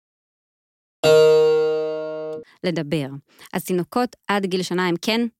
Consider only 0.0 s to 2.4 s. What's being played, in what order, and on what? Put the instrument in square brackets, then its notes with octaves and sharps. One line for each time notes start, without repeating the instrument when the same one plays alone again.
[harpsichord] D#3